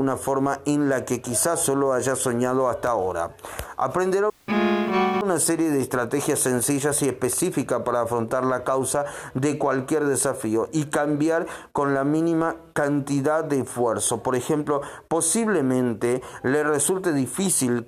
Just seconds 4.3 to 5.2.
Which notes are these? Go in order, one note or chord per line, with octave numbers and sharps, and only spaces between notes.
G#3 A3 F4
G3 F#4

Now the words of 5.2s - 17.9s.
una serie de estrategias sencillas y específicas para afrontar la causa de cualquier desafío y cambiar con la mínima cantidad de esfuerzo. Por ejemplo, posiblemente le resulte difícil